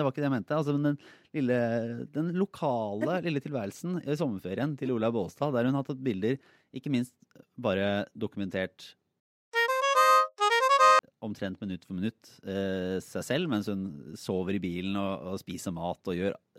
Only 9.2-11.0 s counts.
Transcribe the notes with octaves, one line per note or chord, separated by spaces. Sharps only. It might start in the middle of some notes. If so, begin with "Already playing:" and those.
A#4
C5
C#5
C5 D#5
G#4
A#4
C5
C#5
C5 D#5